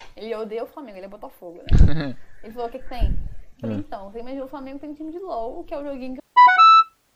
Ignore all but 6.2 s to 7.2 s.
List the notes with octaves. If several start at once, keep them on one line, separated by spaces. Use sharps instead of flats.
B5
F#5
E6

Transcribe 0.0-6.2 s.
Ele odeia o Flamengo, ele é Botafogo, né? Ele falou, o que que tem? Eu falei, Hum. então, você imagina o Flamengo tem um time de LOL, que é o joguinho que